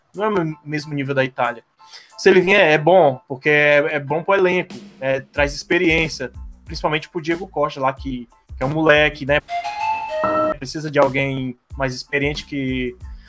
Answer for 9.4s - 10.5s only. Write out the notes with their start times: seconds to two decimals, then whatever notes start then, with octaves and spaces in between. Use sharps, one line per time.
9.49 F5
9.64 G#5
9.80 A5
10.09 D#5
10.24 E6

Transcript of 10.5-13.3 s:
Precisa de alguém mais experiente que,